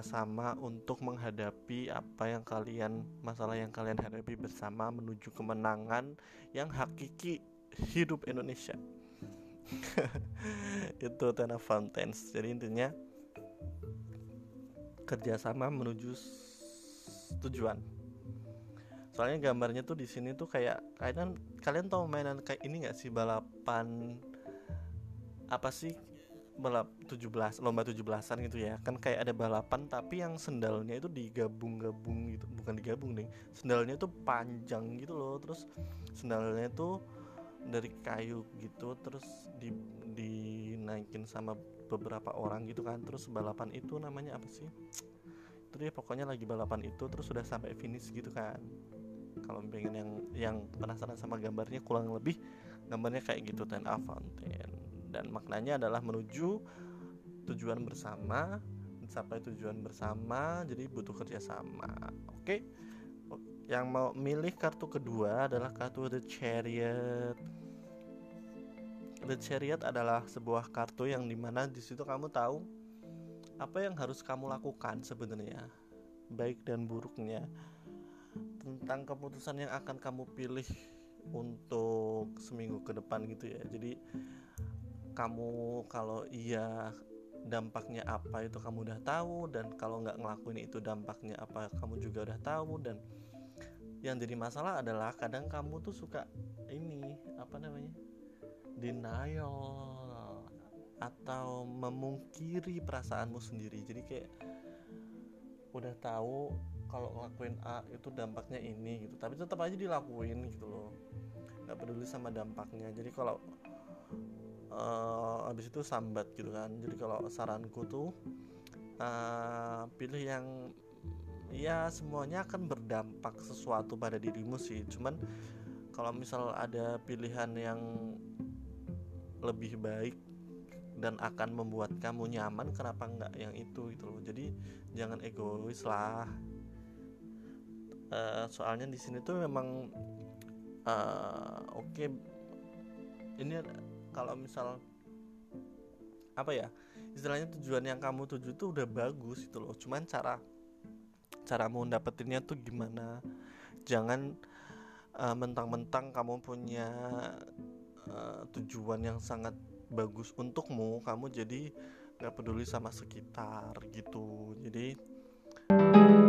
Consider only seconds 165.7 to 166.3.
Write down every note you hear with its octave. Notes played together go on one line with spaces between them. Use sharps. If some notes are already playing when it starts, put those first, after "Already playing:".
Already playing: G2 G3 G4
E3
E3 G#3 G#4
E3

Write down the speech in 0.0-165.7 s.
sama untuk menghadapi apa yang kalian masalah yang kalian hadapi bersama menuju kemenangan yang hakiki hidup Indonesia. Itu Tana Fountains. Jadi intinya kerjasama menuju tujuan soalnya gambarnya tuh di sini tuh kayak kalian kalian tahu mainan kayak ini nggak sih? Balapan apa sih? Balap 17 lomba 17-an gitu ya. Kan kayak ada balapan tapi yang sendalnya itu digabung-gabung gitu. Bukan digabung nih sendalnya itu panjang gitu loh. Terus sendalnya itu dari kayu gitu terus di dinaikin sama beberapa orang gitu kan. Terus balapan itu namanya apa sih? Itu dia pokoknya lagi balapan itu terus sudah sampai finish gitu kan kalau pengen yang yang penasaran sama gambarnya kurang lebih gambarnya kayak gitu ten a fountain. Dan maknanya adalah menuju tujuan bersama mencapai tujuan bersama jadi butuh kerjasama oke? Yang mau milih kartu kedua adalah kartu The Chariot. The Chariot adalah sebuah kartu yang di mana di situ kamu tahu apa yang harus kamu lakukan sebenarnya baik dan buruknya tentang keputusan yang akan kamu pilih untuk seminggu ke depan gitu ya. Jadi kamu kalau iya dampaknya apa itu kamu udah tahu dan kalau nggak ngelakuin itu dampaknya apa kamu juga udah tahu dan yang jadi masalah adalah kadang kamu tuh suka ini apa namanya denial atau memungkiri perasaanmu sendiri. Jadi kayak udah tahu kalau ngelakuin A itu dampaknya ini gitu. Tapi tetap aja dilakuin gitu loh. Nggak peduli sama dampaknya. Jadi kalau uh, habis itu sambat gitu kan. Jadi kalau saranku tuh uh, pilih yang ya semuanya akan berdampak sesuatu pada dirimu sih. Cuman kalau misal ada pilihan yang lebih baik dan akan membuat kamu nyaman kenapa nggak yang itu gitu loh. Jadi jangan egois lah uh, soalnya di sini tuh memang uh, oke okay, ini kalau misal apa ya istilahnya tujuan yang kamu tuju tuh udah bagus itu loh. Cuman cara cara mau dapetinnya tuh gimana? Jangan uh, mentang-mentang kamu punya uh, tujuan yang sangat bagus untukmu kamu jadi nggak peduli sama sekitar gitu. Jadi